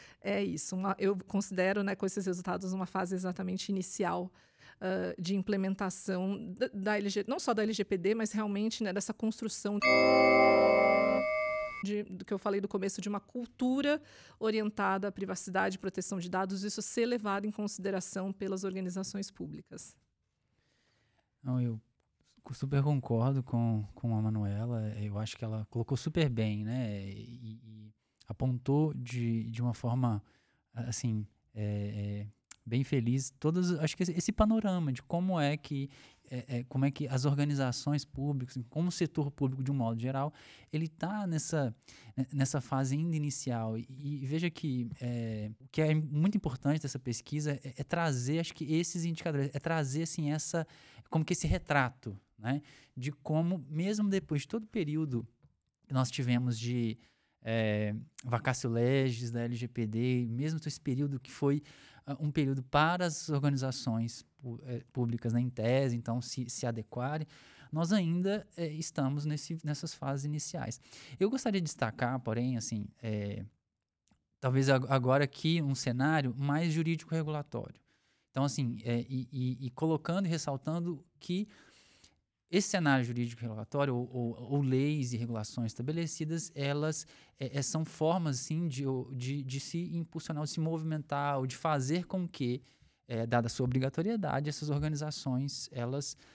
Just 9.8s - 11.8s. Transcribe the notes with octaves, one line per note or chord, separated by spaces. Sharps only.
A2 G3 C4 D#5 D6 C7 C#7